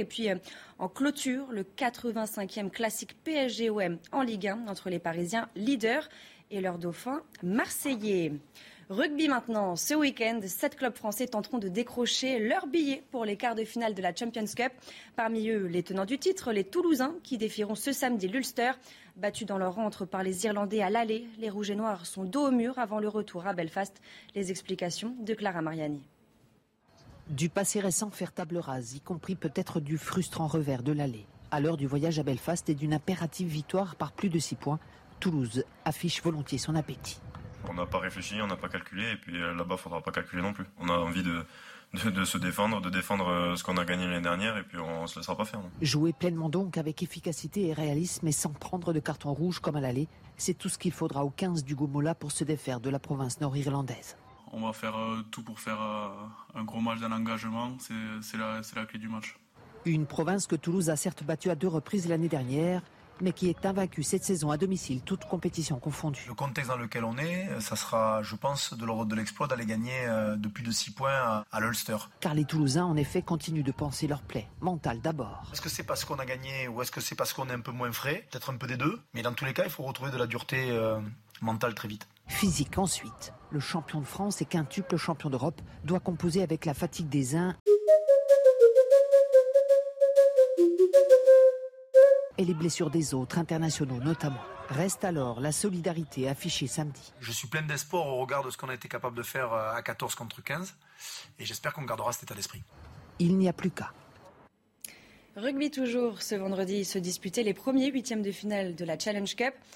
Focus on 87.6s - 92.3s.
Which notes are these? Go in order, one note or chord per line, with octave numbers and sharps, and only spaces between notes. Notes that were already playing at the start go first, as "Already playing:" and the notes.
G#4
D#5
C#5
C#5
C5
A#4
C5
C#5
C#5
C5
C#5
C#5
C#5
C#5
C5
F4
F#4
C#5
C5
C5
C5
C#5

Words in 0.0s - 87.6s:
Et puis euh, en clôture, le 85e classique PSG-OM en Ligue 1 entre les Parisiens leaders et leur dauphin marseillais. Rugby maintenant, ce week-end, sept clubs français tenteront de décrocher leur billet pour les quarts de finale de la Champions Cup. Parmi eux, les tenants du titre, les Toulousains, qui défieront ce samedi l'Ulster. Battus dans leur rentre par les Irlandais à l'aller, les Rouges et Noirs sont dos au mur avant le retour à Belfast. Les explications de Clara Mariani. Du passé récent faire table rase, y compris peut-être du frustrant revers de l'aller. À l'heure du voyage à Belfast et d'une impérative victoire par plus de six points, Toulouse affiche volontiers son appétit. On n'a pas réfléchi, on n'a pas calculé, et puis euh, là-bas, il ne faudra pas calculer non plus. On a envie de, de, se défendre, de défendre euh, ce qu'on a gagné l'année dernière, et puis on ne se laissera pas faire. Jouer pleinement donc avec efficacité et réalisme, et sans prendre de carton rouge comme à l'aller, c'est tout ce qu'il faudra aux 15 du Gomola pour se défaire de la province nord-irlandaise. On va faire euh, tout pour faire un gros match d'un engagement, c'est la, la clé du match. Une province que Toulouse a certes battue à deux reprises l'année dernière, mais qui est invaincu cette saison à domicile, toute compétition confondue. Le contexte dans lequel on est, ça sera, je pense, de l'ordre de l'exploit d'aller gagner euh, de plus de 6 points à, l'Ulster. Car les Toulousains, en effet, continuent de penser leur plaie, mentale d'abord. Est-ce que c'est parce qu'on a gagné ou est-ce que c'est parce qu'on est un peu moins frais? Peut-être un peu des deux, mais dans tous les cas, il faut retrouver de la dureté euh, mentale très vite. Physique ensuite. Le champion de France et quintuple champion d'Europe doit composer avec la fatigue des uns